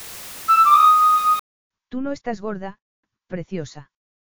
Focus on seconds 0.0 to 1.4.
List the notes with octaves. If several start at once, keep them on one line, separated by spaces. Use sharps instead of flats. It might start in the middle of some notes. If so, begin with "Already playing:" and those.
E6
D6
D#6